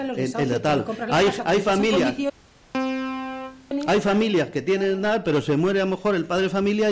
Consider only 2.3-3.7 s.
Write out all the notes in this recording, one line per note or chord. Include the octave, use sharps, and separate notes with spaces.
C4